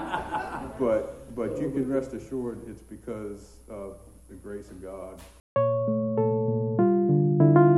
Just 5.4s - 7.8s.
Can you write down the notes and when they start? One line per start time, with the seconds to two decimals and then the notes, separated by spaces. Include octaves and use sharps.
5.56 A#2 C#5
5.88 A3
6.18 A#2 A4
6.49 A#2
6.79 G3 F4
7.09 D3
7.40 D3 E4
7.56 F4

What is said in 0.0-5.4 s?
but but you can rest assured it's because of the grace of God